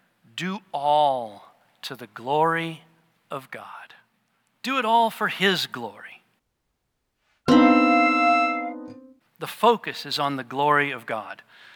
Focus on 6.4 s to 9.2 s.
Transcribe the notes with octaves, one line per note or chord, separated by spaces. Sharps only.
B3 C4 D4 D#4 F5 B5 E6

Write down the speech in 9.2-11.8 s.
The focus is on the glory of God.